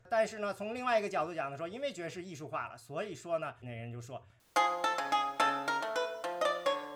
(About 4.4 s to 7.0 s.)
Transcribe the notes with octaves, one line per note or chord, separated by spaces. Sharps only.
F3 G#4
A4
C#3
G#4
C#3 A4
A#4
A3
B4
F3
D#5
D5
D3 C#5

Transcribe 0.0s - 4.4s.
但是呢，从另外一个角度讲呢，说因为爵士艺术化了，所以说呢，那人就说，